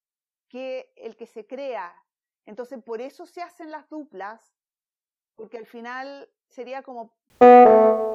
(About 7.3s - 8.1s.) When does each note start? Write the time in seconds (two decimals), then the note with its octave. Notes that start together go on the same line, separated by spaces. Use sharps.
7.41 B3
7.65 A3